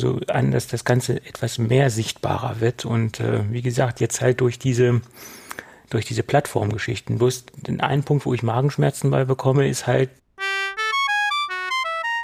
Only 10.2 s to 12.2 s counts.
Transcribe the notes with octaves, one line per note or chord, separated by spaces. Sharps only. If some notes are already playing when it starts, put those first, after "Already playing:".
G4
A4
C#6
G#5
D6
F#4
C6
E5
A#5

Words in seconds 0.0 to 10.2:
so an, dass das Ganze etwas mehr sichtbarer wird. Und äh, wie gesagt, jetzt halt durch diese durch diese Plattformgeschichten. Bloß den einen Punkt, wo ich Magenschmerzen bei bekomme, ist halt,